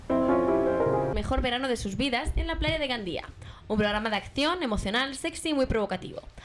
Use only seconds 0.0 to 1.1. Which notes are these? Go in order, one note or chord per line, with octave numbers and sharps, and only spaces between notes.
F2 C4 E4
F2 C#4 F4
F2 E4 G4
F2 C5
A#4
C#3
G#4